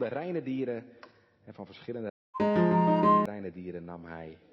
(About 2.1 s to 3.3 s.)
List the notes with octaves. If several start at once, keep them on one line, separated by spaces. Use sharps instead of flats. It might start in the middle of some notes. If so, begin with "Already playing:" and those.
C6
G#3 A#5
F3
F3 A#5
D#4
G#3 C6